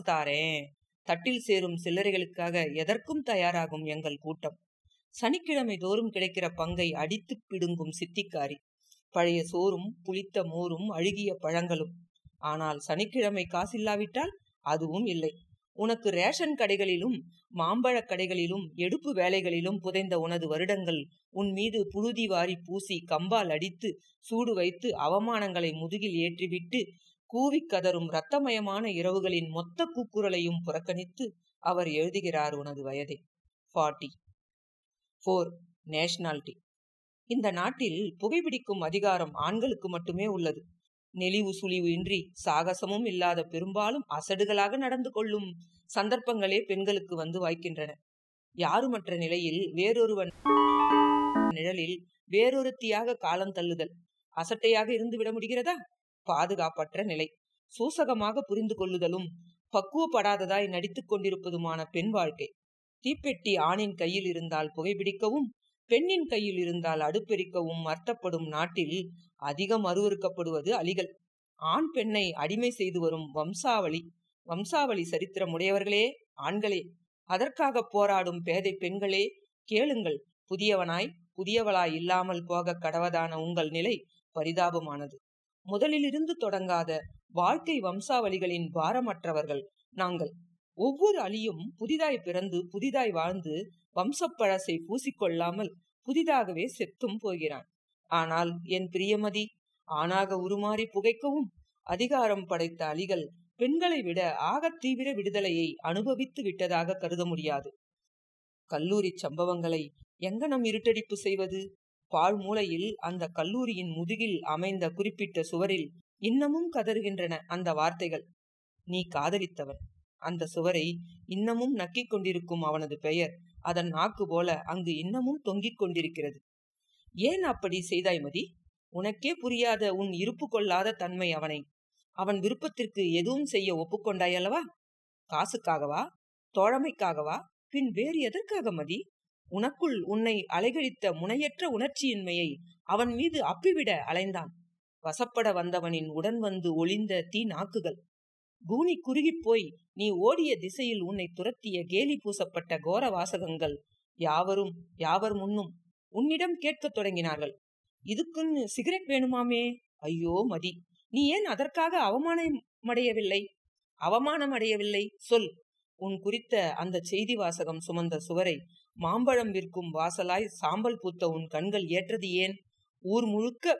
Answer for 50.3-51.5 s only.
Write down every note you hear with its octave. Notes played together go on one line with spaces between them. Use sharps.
D4 G#4 C#6
B5
D6
A5
D4 G#4 B5
A3 C#4 E4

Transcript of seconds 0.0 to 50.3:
தாரேன். தட்டில் சேரும் சில்லறைகளுக்காக எதற்கும் தயாராகும் எங்கள் கூட்டம். சனிக்கிழமை தோறும் கிடைக்கிற பங்கை அடித்து பிடுங்கும் சித்திக்காரி. பழைய சோறும் புளித்த மோரும் அழுகிய பழங்களும். ஆனால் சனிக்கிழமை காசில்லாவிட்டால் அதுவும் இல்லை. உனக்கு ரேஷன் கடைகளிலும் மாம்பழக் கடைகளிலும் எடுப்பு வேலைகளிலும் புதைந்த உனது வருடங்கள் உன் மீது புழுதி வாரி பூசி கம்பால் அடித்து சூடு வைத்து அவமானங்களை முதுகில் ஏற்றிவிட்டு கூவிக் கதறும் இரத்தமயமான இரவுகளின் மொத்த கூக்குரலையும் புறக்கணித்து அவர் எழுதுகிறார் உனது வயதை. ஃபார்ட்டி ஃபோர் நேஷனாலிட்டி இந்த நாட்டில் புகைப்பிடிக்கும் அதிகாரம் ஆண்களுக்கு மட்டுமே உள்ளது. நெளிவு சுழிவு இன்றி சாகசமும் இல்லாத பெரும்பாலும் அசடுகளாக நடந்து கொள்ளும் சந்தர்ப்பங்களே பெண்களுக்கு வந்து வாய்க்கின்றன. யாருமற்ற நிலையில் வேறொருவன்